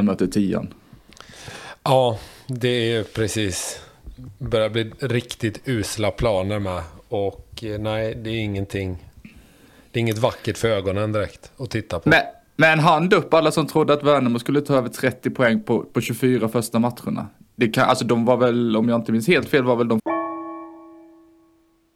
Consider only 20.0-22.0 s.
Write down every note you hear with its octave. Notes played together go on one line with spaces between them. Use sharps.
E4 D#5 E5 G#5 C#6